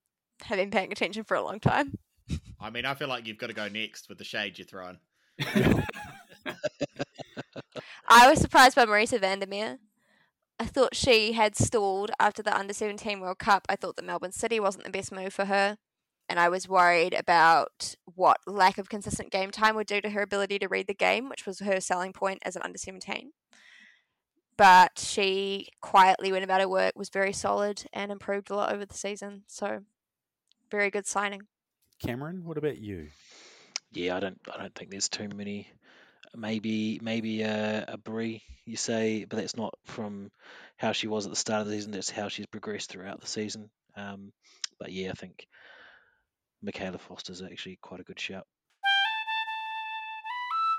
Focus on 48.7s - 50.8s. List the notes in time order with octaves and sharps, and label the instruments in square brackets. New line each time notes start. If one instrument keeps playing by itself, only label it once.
[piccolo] G5
A5
A5
A5
A5
B5
E6